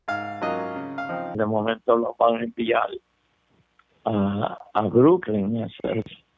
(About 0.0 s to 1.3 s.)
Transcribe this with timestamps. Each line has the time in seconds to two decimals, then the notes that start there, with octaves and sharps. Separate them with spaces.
0.08 G#2 F5
0.42 F#3 A#3 C#4 F4 D#5
0.76 C#3
0.98 F5
1.09 F3 C4 D#4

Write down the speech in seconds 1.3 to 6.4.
de momento lo van a enviar a, a Brooklyn. Es, es,